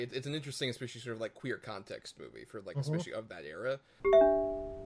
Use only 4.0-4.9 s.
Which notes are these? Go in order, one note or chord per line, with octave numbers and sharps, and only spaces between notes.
G4
E5
D4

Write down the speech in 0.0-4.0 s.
It, it's an interesting, especially sort of like queer context movie for like, Mhm. especially of that era.